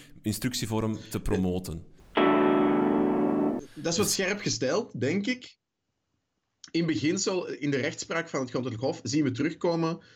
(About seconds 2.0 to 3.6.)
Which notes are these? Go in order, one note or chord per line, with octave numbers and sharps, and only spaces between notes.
E2 B2 D3 G3 A3 E4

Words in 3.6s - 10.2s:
Dat is wat scherp gesteld, denk ik. In beginsel, in de rechtspraak van het Grondwettelijk Hof, zien we terugkomen